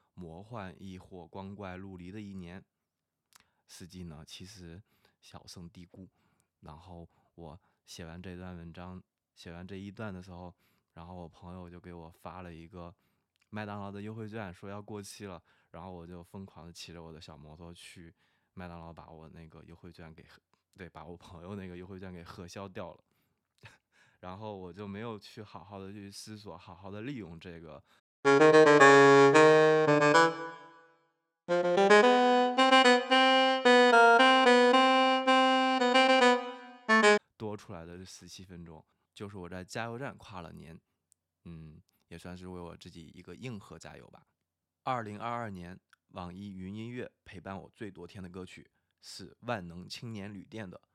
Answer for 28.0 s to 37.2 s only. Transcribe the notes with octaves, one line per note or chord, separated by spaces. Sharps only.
C#3
D#3
D#3
D3
C#3
D#3
D3
D3
E3
F3
F3
G3
G#3
B3
C4
C4
B3
C4
B3
A#3
C4
B3
C4
C4
B3
C4
C4
B3
A3
G#3